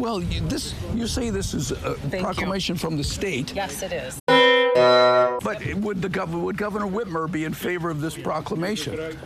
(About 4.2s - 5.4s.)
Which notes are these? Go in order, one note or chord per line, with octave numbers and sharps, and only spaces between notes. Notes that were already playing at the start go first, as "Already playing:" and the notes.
C4 B4
B2 D#5